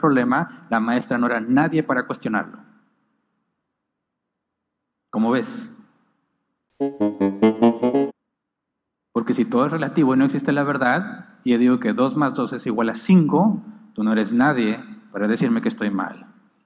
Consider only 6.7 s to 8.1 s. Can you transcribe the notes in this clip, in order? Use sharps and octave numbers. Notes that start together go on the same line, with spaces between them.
C#3
G#2
G2
A2
A#2
B2
C#3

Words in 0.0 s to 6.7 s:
problema, la maestra no era nadie para cuestionarlo. ¿Cómo ves?